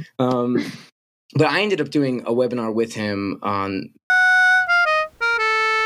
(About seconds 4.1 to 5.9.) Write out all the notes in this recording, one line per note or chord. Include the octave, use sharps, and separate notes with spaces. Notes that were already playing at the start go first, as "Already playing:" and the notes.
Already playing: F#5
F5
D#5
A#4
A4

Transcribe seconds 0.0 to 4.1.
um, but I ended up doing a webinar with him on